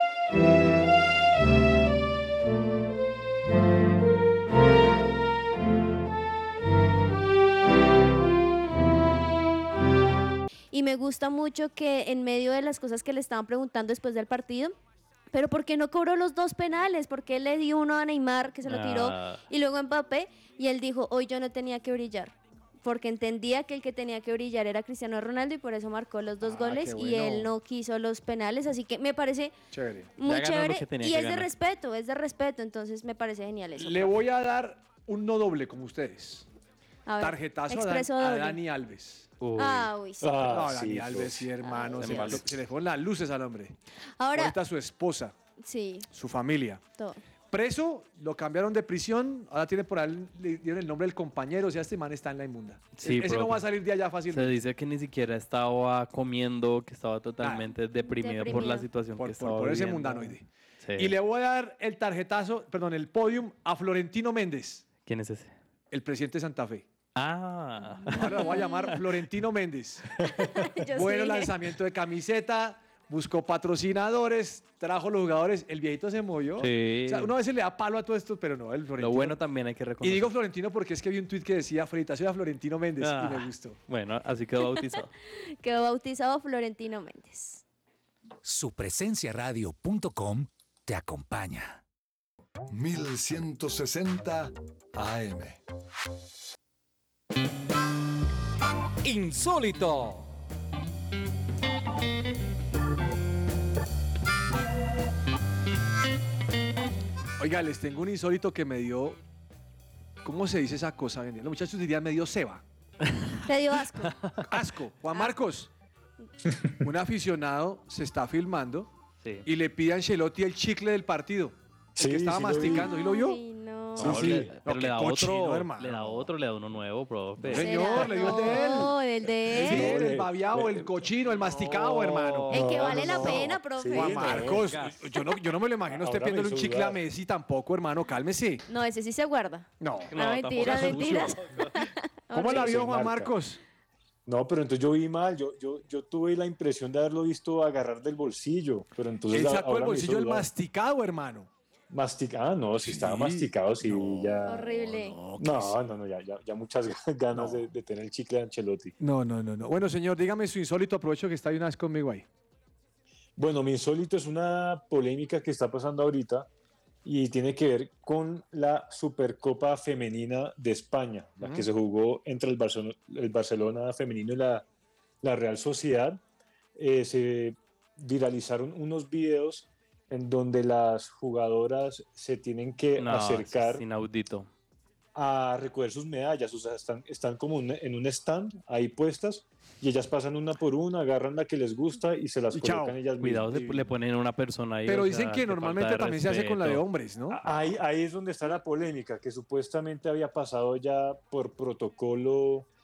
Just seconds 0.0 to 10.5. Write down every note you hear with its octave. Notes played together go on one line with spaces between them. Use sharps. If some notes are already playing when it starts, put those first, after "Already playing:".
Already playing: F5
F2 E3 G3 E5
F5
D2 C3 G3 E5
D5
A#1 A#2 A3 D5
C5
G1 G2 F3 A3
A#4
C2 C3 F3 A3 A#4
A#4
E2 C3 F3 A3 F4
A4
G1 G2 E3 A#4
G4
C2 C3 E3 G3
F4
E2 C3 F3 E4
F2 C3 G3 G4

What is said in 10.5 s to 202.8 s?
y me gusta mucho que en medio de las cosas que le estaban preguntando después del partido, pero ¿por qué no cobró los dos penales? ¿Por qué le dio uno a Neymar que se lo tiró Ah. y luego a Mbappé? Y él dijo, hoy yo no tenía que brillar. Porque entendía que el que tenía que brillar era Cristiano Ronaldo y por eso marcó los dos Ah, goles y él no quiso los penales. Así que me parece Chévere. muy chévere y es de respeto, es de respeto. Entonces me parece genial eso. Le voy a dar un no doble como ustedes. A ver, Tarjetazo a, Dan-. Dani Alves. Uy. Ah, uy, sí. Ah, no, sí, Dani sí. Alves, sí, hermano. Se, le- se le fueron las luces al hombre. Ahora, Ahorita su esposa, sí, su familia. todo. Preso, lo cambiaron de prisión, ahora tiene por ahí, le dieron el nombre del compañero, o sea, este man está en la inmunda. Sí, Ese no va a salir de allá Se fácilmente. dice que ni siquiera estaba comiendo, que estaba totalmente deprimido, por la situación Por, que por- estaba por ese viviendo. mundanoide. Sí. Y le voy a dar el tarjetazo, perdón, el podium a Florentino Méndez, ¿Quién es ese? el presidente de Santa Fe. Ah. Ahora lo voy a llamar Florentino Méndez. Yo Bueno sí lanzamiento de camiseta, buscó patrocinadores, trajo los jugadores, el viejito se movió. Sí. O sea, uno a veces le da palo a todo esto, pero no, el Florentino. Lo bueno también hay que Y reconocer. digo Florentino porque es que vi un tuit que decía felicitación a Florentino Méndez Ah, y me gustó. Bueno, así quedó bautizado. quedó bautizado Florentino Méndez. Supresenciaradio.com te acompaña. 1160 AM. Insólito. Oiga, les tengo un insólito que me dio. ¿Cómo se dice esa cosa? Los muchachos dirían me dio ceba. Te dio asco. Asco. Juan Marcos. Un aficionado se está filmando Sí. y le pide a Ancelotti el chicle del partido. El Sí, que estaba sí lo vi. masticando. ¿Y lo vio? Ay, no. Sí, No, sí. le- No, pero le da cochino, otro, hermano. le da otro, le da uno nuevo, profe. Señor, le dio el de él. No, el de Sí, él. el babiado, el cochino, el masticado, hermano. El que vale no, la pena, profe. Sí, Juan. Marcos, yo no, yo no me lo imagino a usted pidiéndole un chicle a. Messi tampoco, hermano, cálmese. No, ese sí se guarda. No. No, mentiras, mentiras. ¿Cómo la vio Juan. Marcos? No, pero entonces yo vi mal, yo, yo, yo tuve la impresión de haberlo visto agarrar del bolsillo, pero entonces Él sacó el bolsillo el masticado, hermano. Mastica- ah, no, si estaba Sí. masticado, sí, ya. Horrible. No, no, no, ya, ya, ya muchas ganas de, de tener el chicle de Ancelotti. No, no, no, no. Bueno, señor, dígame su insólito. Aprovecho que está de una vez conmigo ahí. Bueno, mi insólito es una polémica que está pasando ahorita y tiene que ver con la Supercopa Femenina de España, la que se jugó entre el Barcelona, el Barcelona femenino y la, la Real Sociedad. Eh, se viralizaron unos videos en donde las jugadoras se tienen que No, acercar es inaudito. a recoger sus medallas, o sea, están, están como un- en un stand ahí puestas y ellas pasan una por una, agarran la que les gusta y se las Y chao. colocan ellas Cuidado, se- le ponen una persona ahí. Pero o dicen sea, que normalmente también se hace con la de hombres, ¿no? Ahí, ahí es donde está la polémica, que supuestamente había pasado ya por protocolo